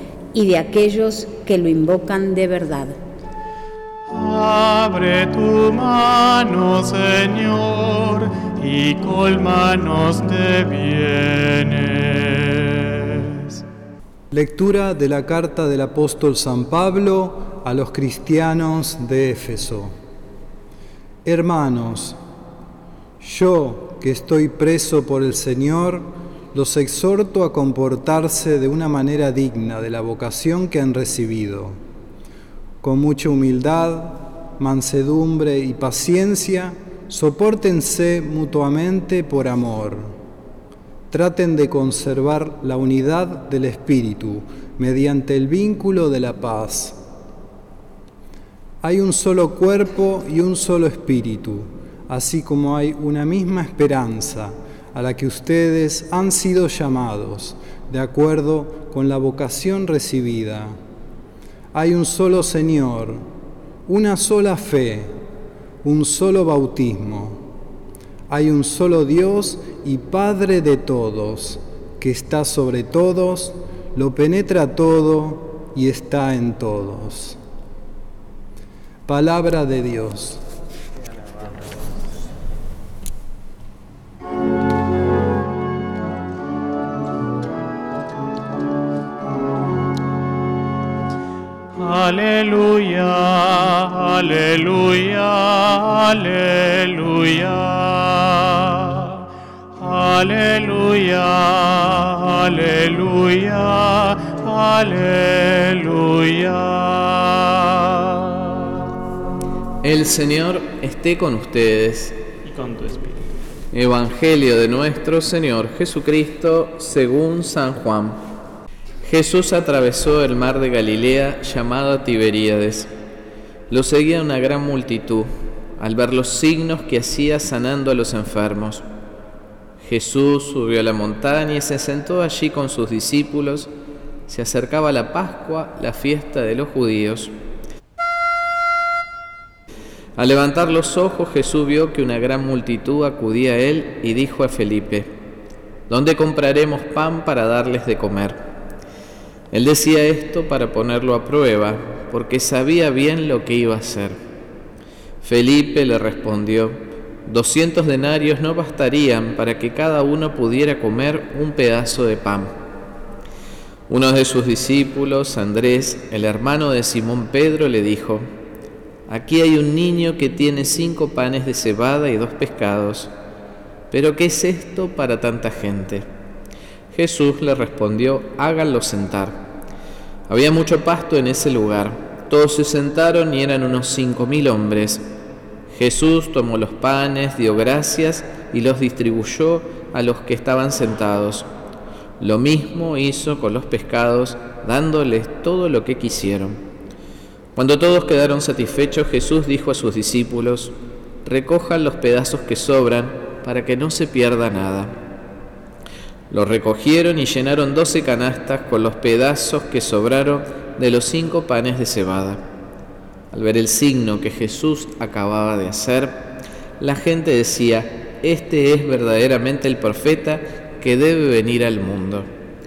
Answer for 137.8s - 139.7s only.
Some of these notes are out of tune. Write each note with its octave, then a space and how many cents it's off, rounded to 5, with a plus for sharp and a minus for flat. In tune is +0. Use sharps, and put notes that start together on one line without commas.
F5 -25